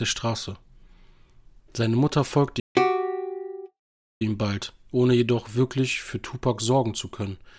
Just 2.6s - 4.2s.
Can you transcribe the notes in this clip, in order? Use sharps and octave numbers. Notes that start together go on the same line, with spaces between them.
F#4 G4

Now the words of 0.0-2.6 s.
der Straße. Seine Mutter folgte